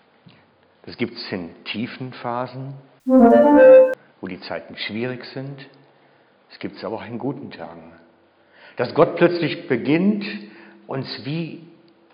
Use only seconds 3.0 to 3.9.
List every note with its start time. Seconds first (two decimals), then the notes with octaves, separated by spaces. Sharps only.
3.07 C4
3.19 A#3
3.31 D5
3.43 D4
3.54 C5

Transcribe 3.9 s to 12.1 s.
wo die Zeiten schwierig sind. Es gibt es aber auch in guten Tagen dass Gott plötzlich beginnt, uns wie